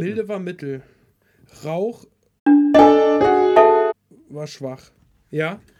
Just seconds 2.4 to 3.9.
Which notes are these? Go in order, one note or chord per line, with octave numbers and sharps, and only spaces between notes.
D4
D4 A4 D#5 G#5
F#4 G#4
A4 E5 A5